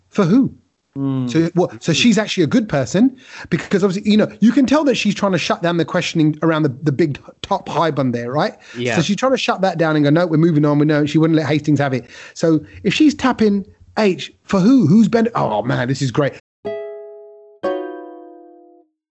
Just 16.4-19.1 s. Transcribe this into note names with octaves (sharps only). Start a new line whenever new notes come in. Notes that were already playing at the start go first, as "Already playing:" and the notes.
G#4 E5
D#4 F4 F#4 B4 C#5 G6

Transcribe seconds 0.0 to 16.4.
For who? Hmm. So what? So she's actually a good person because obviously you know you can tell that she's trying to shut down the questioning around the, the big top high bun there, right? Yeah. So she's trying to shut that down and go, no, we're moving on. We know she wouldn't let Hastings have it. So if she's tapping H for who? Who's been? Oh man, this is great.